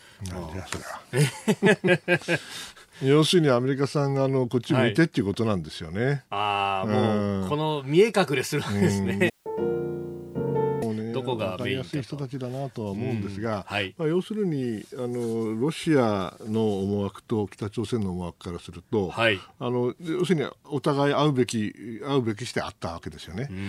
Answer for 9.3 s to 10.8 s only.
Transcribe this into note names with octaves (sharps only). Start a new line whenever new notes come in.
A4
F2 D3 F3 G#3 A#4
E2 C#3 F#3 A3 A#4
A#4
A4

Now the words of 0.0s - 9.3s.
なんじゃそれ要するにアメリカさんがあのこっち向いてっていうことなんですよね。はい、ああ、もう、この見え隠れするわけですね。